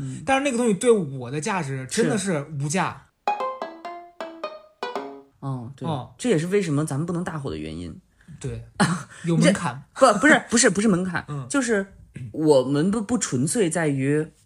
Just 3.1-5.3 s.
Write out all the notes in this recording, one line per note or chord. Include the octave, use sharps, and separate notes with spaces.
G#5
C5
E4
F4
E4
D#5
B4
C#3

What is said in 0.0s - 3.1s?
嗯但是那个东西对我的价值真的是无价。